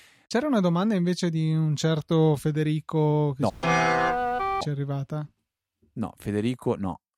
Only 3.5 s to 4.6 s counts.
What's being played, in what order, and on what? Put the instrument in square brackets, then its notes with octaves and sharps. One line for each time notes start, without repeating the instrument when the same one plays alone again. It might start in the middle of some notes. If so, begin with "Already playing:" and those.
[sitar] C3 E3 [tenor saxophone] B3
[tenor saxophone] G4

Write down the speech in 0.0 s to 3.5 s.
C'era una domanda invece di un certo Federico che no.